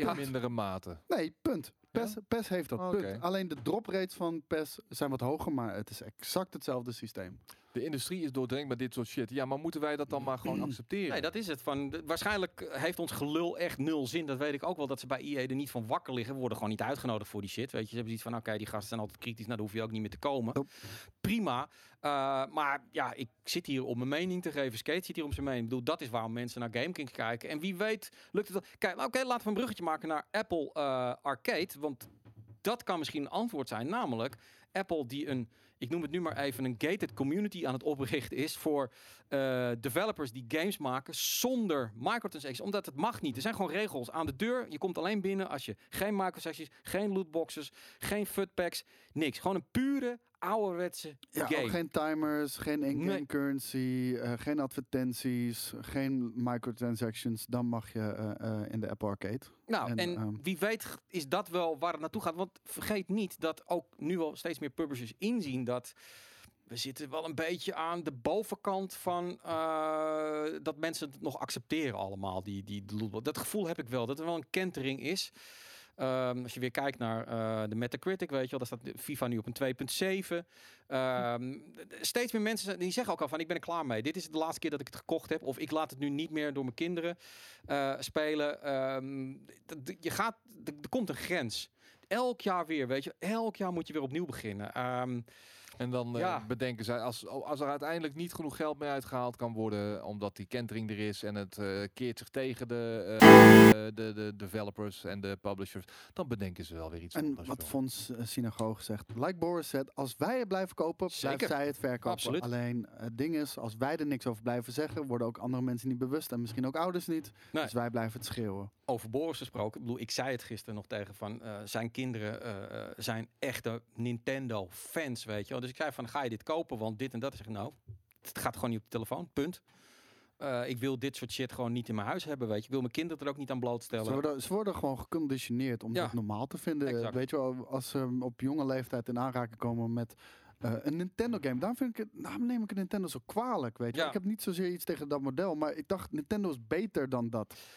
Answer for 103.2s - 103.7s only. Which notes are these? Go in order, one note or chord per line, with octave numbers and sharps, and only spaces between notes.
A2 E3 G3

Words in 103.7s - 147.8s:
eh, de, de developers en de publishers, dan bedenken ze wel weer iets En wat uh, Synagoge zegt, like Boris zegt, als wij het blijven kopen, Zeker. blijft zij het verkopen. Absoluut. Alleen het ding is, als wij er niks over blijven zeggen, worden ook andere mensen niet bewust en misschien ook ouders niet. Nee. Dus wij blijven het schreeuwen. Over Boris gesproken. Ik bedoel, ik zei het gisteren nog tegen van eh, zijn kinderen eh, eh, zijn echte Nintendo fans, weet je wel. Dus ik zei van ga je dit kopen, want dit en dat. Ik zeg nou, het gaat gewoon niet op de telefoon. Punt. Ik wil dit soort shit gewoon niet in mijn huis hebben, weet je. Ik wil mijn kinderen er ook niet aan blootstellen. Ze worden, ze worden gewoon geconditioneerd om Ja. het normaal te vinden. Exact. Weet je wel, als ze op jonge leeftijd in aanraking komen met eh, een Nintendo game. Daarom, vind ik het, daarom neem ik een Nintendo zo kwalijk, weet je. Ja. Ik heb niet zozeer iets tegen dat model, maar ik dacht Nintendo is beter dan dat.